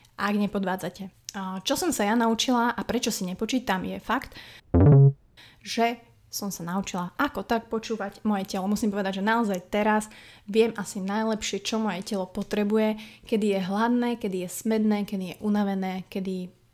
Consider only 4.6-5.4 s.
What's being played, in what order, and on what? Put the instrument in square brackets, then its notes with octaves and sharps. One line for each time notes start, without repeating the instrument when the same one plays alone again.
[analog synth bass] F2
G2
D3
C#3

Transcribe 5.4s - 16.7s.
že som sa naučila ako tak počúvať moje telo. Musím povedať, že naozaj teraz viem asi najlepšie, čo moje telo potrebuje, kedy je hladné, kedy je smedné, kedy je unavené, kedy